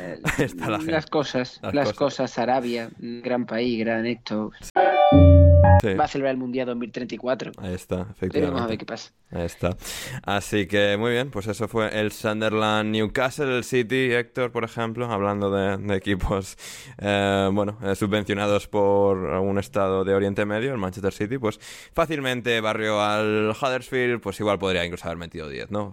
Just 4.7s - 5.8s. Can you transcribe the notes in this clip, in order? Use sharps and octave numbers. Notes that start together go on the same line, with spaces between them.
F#4 C#5 D5 F#5 G5
D5
F2 D3 C#4
F#2 G#5 A#5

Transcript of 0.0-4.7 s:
está la Las cosas, las, cosas. Arabia, gran país, gran esto.